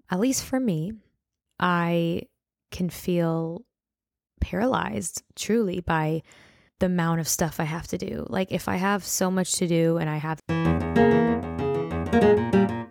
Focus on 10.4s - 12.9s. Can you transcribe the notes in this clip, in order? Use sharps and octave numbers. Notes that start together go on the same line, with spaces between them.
E3
E2
E2
C#3 A#3
E3
E2
E2
C#3
E3
E2
E2
A#3
A#2 G#3
A#2
A#2 G3
A#2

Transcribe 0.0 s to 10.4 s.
at least for me, I can feel paralyzed truly by the amount of stuff I have to do. Like, if I have so much to do and I have